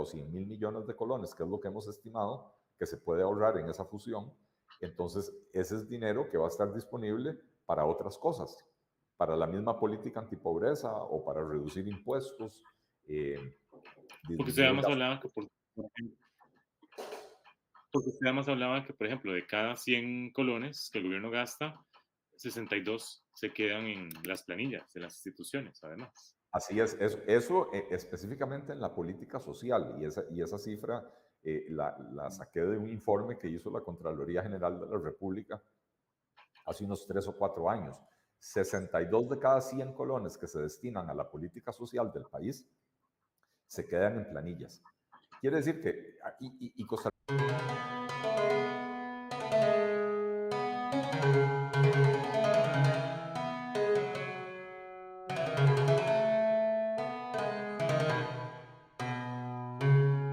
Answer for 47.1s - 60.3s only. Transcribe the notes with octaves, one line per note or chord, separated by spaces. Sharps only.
C#3
B2
D#3
B3
B3
B3
A3
G#3
B3
B3
A3
A3
G#3
B3
C#4
C#4
D#3
C#3
C#3
C#3
D#3
C#3
A3
C#4
B3
A3
G#3
E3
D#3
C#3
D#3
E3
B3
G#3
F#3
F#3
F#3
E3
D#3
C#3
B2
C#3
E3
F#3
A3
B3
A3
G#3
E3
D#3
D#3
B2
B2
C#3